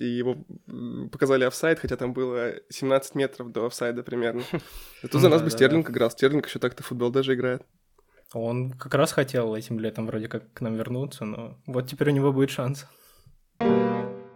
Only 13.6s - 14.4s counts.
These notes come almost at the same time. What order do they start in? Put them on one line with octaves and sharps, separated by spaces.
A#3 G3 B2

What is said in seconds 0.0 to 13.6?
его показали офсайд, хотя там было 17 метров до офсайда примерно. Тут за нас бы. Стерлинг играл. Стерлинг еще так-то футбол даже играет. Он как раз хотел этим летом вроде как к нам вернуться, но вот теперь у него будет шанс.